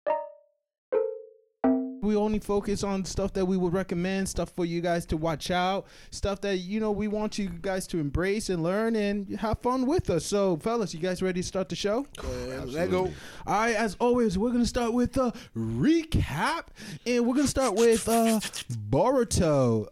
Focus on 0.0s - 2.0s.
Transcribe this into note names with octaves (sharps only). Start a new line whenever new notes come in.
D5 D#5 A#5
A4 A#4 C5
C4 A#4 E5 G5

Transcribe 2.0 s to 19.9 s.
we only focus on stuff that we would recommend, stuff for you guys to watch out, stuff that you know we want you guys to embrace and learn and have fun with us. So, fellas, you guys ready to start the show? Let go. All right, as always, we're gonna start with a recap, and we're gonna start with uh Boruto.